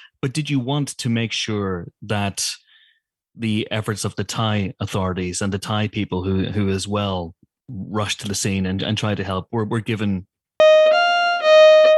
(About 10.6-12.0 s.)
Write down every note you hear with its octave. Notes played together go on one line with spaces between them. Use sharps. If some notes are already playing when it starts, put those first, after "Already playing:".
Already playing: D#5
F5
D#5